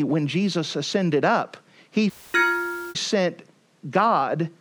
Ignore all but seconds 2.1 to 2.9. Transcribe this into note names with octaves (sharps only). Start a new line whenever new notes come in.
F4 F6 G#6 C#7